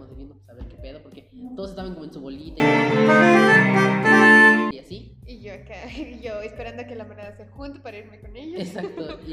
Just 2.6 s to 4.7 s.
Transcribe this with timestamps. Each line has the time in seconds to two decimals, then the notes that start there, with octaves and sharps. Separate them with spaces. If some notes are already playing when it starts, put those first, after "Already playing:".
Already playing: C3 D#3 A#3 D4 A4
2.90 D3 A3 C4
3.08 D#4
3.21 F4
3.34 G4
3.47 C3 D#3 G3 A4
3.75 G4
4.04 A3 D4 F4 A4
4.12 G4
4.19 A4